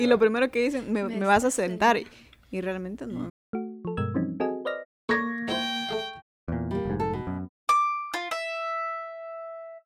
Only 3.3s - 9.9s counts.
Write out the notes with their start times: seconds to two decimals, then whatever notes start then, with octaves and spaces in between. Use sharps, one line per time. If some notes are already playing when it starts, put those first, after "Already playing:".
3.53 A3 F#4
3.85 F3 A4
3.97 G2 B2 G#3 A#4 E6 G#6
4.14 E3 F3 G3 C4 C#4 D#4
4.40 C4 F#4 G#4 A4 D#5 G#5
4.65 B4 C5 D5 D#5 F6 A#6
5.09 A#3 A4 C#5 D5 C#6 G#6 A#6
5.48 G#2 E4 C5 G5
5.89 A3 G#4 F5
6.48 E2 A#2
6.71 G3 A#3
6.85 F1 G#2
7.00 A4
7.13 B2
7.27 F#2
7.69 D6
8.14 F4
8.31 E5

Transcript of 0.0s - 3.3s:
Y, y lo primero que dicen, me, Me me vas a sentar. Y, y realmente Y no.